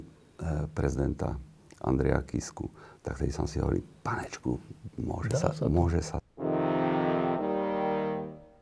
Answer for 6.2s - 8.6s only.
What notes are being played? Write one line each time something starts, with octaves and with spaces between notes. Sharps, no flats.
F2 C3 D#3
D#2 D#3 G3